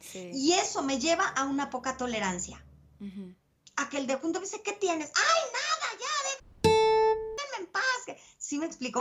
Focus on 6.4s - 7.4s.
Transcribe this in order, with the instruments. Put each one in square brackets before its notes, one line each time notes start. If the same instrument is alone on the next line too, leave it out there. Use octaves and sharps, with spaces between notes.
[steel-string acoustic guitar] A4